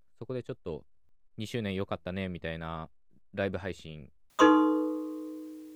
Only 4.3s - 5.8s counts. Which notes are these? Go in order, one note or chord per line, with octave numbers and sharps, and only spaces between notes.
D#4 A4 B4 C6 C#6 D#6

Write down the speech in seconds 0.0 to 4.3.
そこでちょっと 2周年良かったね、みたいな ライブ配信